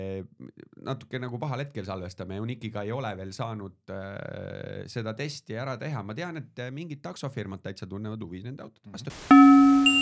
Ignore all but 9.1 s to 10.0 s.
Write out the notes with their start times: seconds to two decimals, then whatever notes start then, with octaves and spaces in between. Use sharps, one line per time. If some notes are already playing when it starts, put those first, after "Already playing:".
9.31 C#4
9.86 F7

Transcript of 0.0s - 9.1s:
natuke nagu pahal hetkel salvestame, Unikiga ei ole veel saanud äh, seda testi ära teha, ma tean, et mingid taksofirmad täitsa tunnevad huvi nende autode vastu.